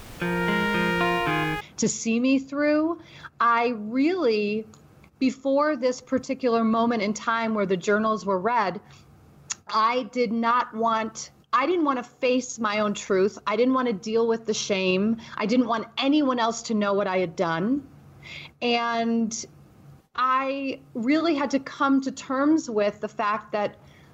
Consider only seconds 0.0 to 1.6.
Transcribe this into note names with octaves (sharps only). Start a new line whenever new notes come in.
F3 A#4
G#3
F3
F4
D#3 G#4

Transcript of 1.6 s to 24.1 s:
to see me through, I really, before this particular moment in time where the journals were read, I did not want I didn't want to face my own truth. I didn't want to deal with the shame. I didn't want anyone else to know what I had done. And I really had to come to terms with the fact that